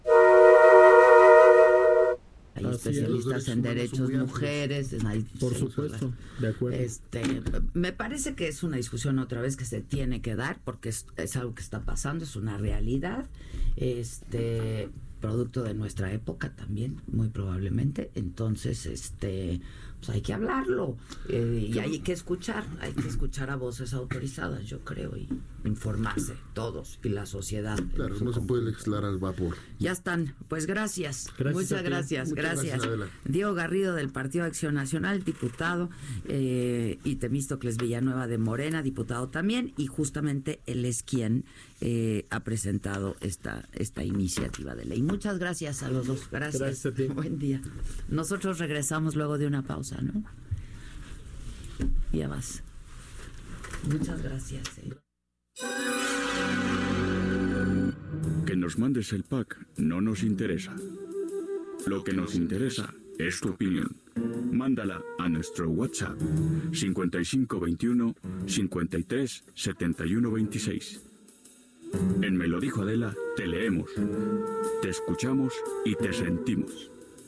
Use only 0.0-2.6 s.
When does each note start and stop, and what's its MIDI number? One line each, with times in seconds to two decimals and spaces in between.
0.06 2.11 66
0.06 2.11 70
0.06 2.11 71
0.06 2.11 75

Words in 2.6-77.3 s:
hay Así especialistas en derechos amplios. mujeres, en- hay- Por supuesto, de acuerdo. Este, me parece que es una discusión otra vez que se tiene que dar porque es, es algo que está pasando, es una realidad, este producto de nuestra época también, muy probablemente. Entonces, este, pues hay que hablarlo eh, y hay que escuchar, hay que escuchar a voces autorizadas, yo creo, y informarse todos y la sociedad. Claro, no se puede legislar al vapor. Ya están. Pues gracias. Muchas gracias. Muchas gracias. Diego Garrido del Partido Acción Nacional, diputado, eh, y Temístocles Villanueva de Morena, diputado también, y justamente él es quien eh, ha presentado esta, esta iniciativa de ley. Muchas gracias a los dos. Gracias. Gracias a ti. Buen día. Nosotros regresamos luego de una pausa, ¿no? Ya vas. Muchas gracias. eh. Que nos mandes el pack no nos interesa. Lo que nos interesa es tu opinión. Mándala a nuestro WhatsApp 5521 53 71 26. En Me lo dijo Adela, te leemos, te escuchamos y te sentimos.